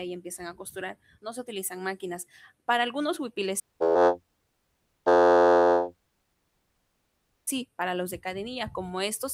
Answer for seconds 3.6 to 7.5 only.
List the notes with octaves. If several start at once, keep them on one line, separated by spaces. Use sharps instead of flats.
E2
F2
F2